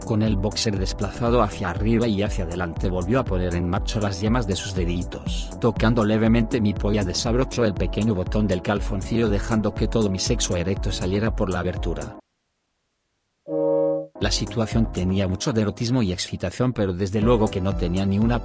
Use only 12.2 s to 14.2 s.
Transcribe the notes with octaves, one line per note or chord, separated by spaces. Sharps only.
D#3 D#4 A#4 C#5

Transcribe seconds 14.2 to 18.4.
La situación tenía mucho erotismo y excitación pero desde luego que no tenía ni una